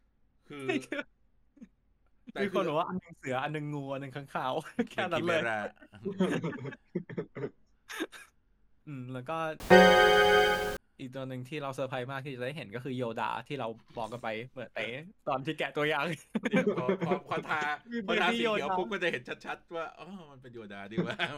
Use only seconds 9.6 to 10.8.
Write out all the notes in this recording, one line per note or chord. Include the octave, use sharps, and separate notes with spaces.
F#3 G#4 C5 D#5 F#5 G6